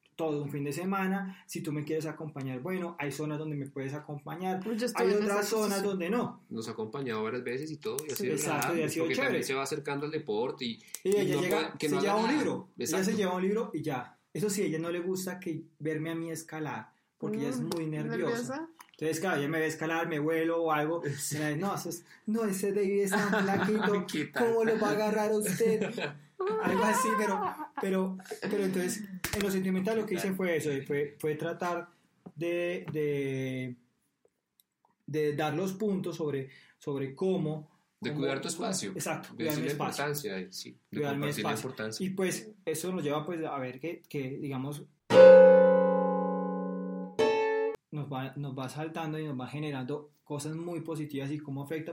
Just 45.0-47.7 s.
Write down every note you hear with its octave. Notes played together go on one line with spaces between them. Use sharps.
F#3 C#4 G#4 A4 B4 C5
C#4 A4